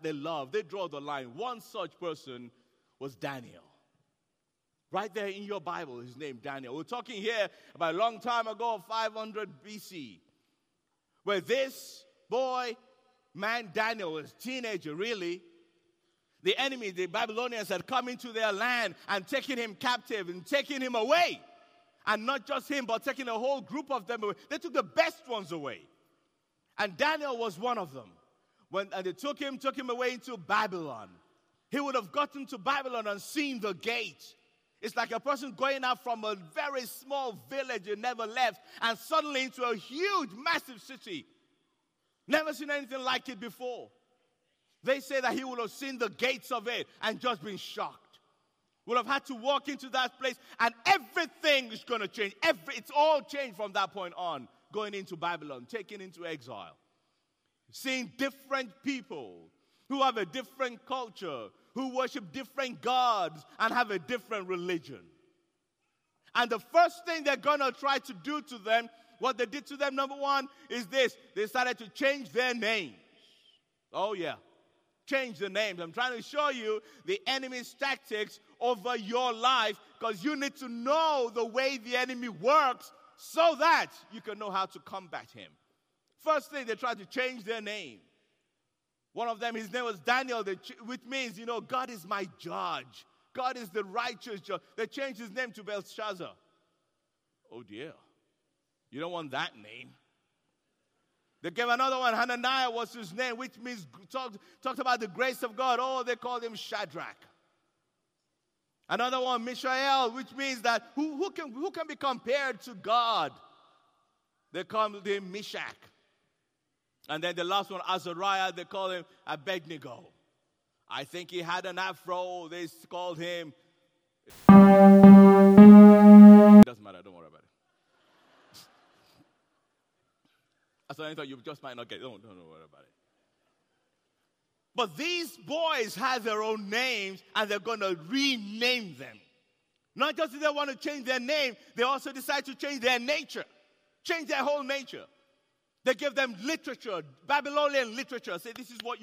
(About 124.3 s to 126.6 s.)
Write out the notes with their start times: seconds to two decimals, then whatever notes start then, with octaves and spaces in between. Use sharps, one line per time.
124.49 G3
125.03 G3
125.57 G#3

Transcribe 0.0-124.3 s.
they love. They draw the line. One such person was Daniel. Right there in your Bible, his name Daniel. We're talking here about a long time ago, 500 BC, where this boy, man Daniel, was a teenager really. The enemy, the Babylonians, had come into their land and taken him captive and taken him away. And not just him, but taking a whole group of them away. They took the best ones away. And Daniel was one of them. When, and they took him, took him away into Babylon. He would have gotten to Babylon and seen the gate it's like a person going out from a very small village you never left and suddenly into a huge, massive city. Never seen anything like it before. They say that he would have seen the gates of it and just been shocked. Would have had to walk into that place and everything is going to change. Every, it's all changed from that point on, going into Babylon, taken into exile. Seeing different people who have a different culture, who worship different gods and have a different religion. And the first thing they're going to try to do to them What they did to them, number one, is this they started to change their names. Oh, yeah. Change the names. I'm trying to show you the enemy's tactics over your life because you need to know the way the enemy works so that you can know how to combat him. First thing, they tried to change their name. One of them, his name was Daniel, which means, you know, God is my judge. God is the righteous judge. They changed his name to Belshazzar. Oh dear. You don't want that name. They gave another one, Hananiah was his name, which means talked, talked about the grace of God. Oh, they called him Shadrach. Another one, Mishael, which means that who, who, can, who can be compared to God? They called him Meshach. And then the last one, Azariah, they call him Abednego. I think he had an afro. They called him. It